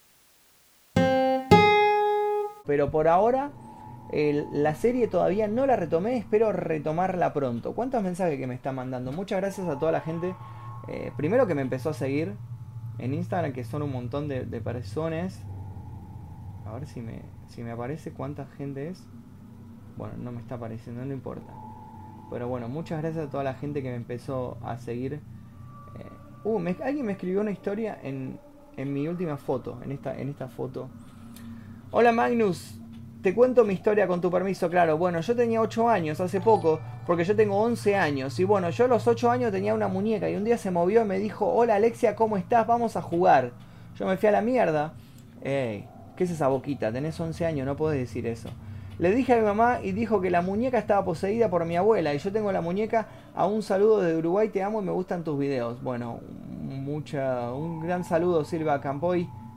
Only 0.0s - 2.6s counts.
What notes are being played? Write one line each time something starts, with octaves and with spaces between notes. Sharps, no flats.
C4
G#4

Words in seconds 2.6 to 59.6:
Pero por ahora la serie todavía no la retomé, espero retomarla pronto. ¿Cuántos mensajes que me está mandando? Muchas gracias a toda la gente. Eh, primero que me empezó a seguir en Instagram, que son un montón de, personas. A ver si me, si me aparece cuánta gente es. Bueno, no me está apareciendo, no importa. Pero bueno, muchas gracias a toda la gente que me empezó a seguir. Eh, uh, alguien me escribió una historia en, en mi última foto, en esta, en esta foto. Hola Magnus, te cuento mi historia con tu permiso, claro. Bueno, yo tenía 8 años hace poco, porque yo tengo 11 años. Y bueno, yo a los 8 años tenía una muñeca y un día se movió y me dijo, hola Alexia, ¿cómo estás? Vamos a jugar. Yo me fui a la mierda. Ey, ¿qué es esa boquita? Tenés 11 años, no podés decir eso. Le dije a mi mamá y dijo que la muñeca estaba poseída por mi abuela. Y yo tengo la muñeca a un saludo de Uruguay, te amo y me gustan tus videos. Bueno, mucha, un gran saludo Silva Campoy,